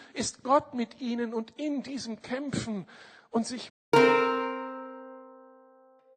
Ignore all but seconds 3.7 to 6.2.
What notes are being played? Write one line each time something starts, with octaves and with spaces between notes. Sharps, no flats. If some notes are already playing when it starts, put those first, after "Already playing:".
C4 A#4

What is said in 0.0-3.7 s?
ist Gott mit ihnen und in diesem Kämpfen und sich